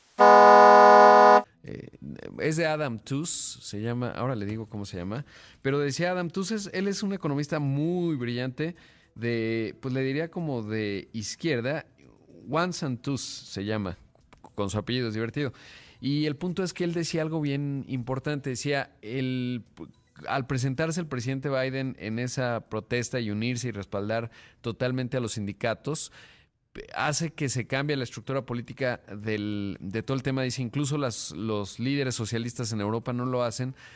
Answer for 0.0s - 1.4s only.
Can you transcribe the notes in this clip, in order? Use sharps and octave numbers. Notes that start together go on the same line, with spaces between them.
G#3 B3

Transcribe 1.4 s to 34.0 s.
Eh, es de Adam Tooze, se llama, ahora le digo cómo se llama, pero decía Adam Tooze, él es un economista muy brillante, de, pues le diría como de izquierda, and Tooze se llama, con su apellido es divertido. Y el punto es que él decía algo bien importante, decía, el al presentarse el presidente Biden en esa protesta y unirse y respaldar totalmente a los sindicatos, hace que se cambie la estructura política del, de todo el tema. Dice, incluso las, los líderes socialistas en Europa no lo hacen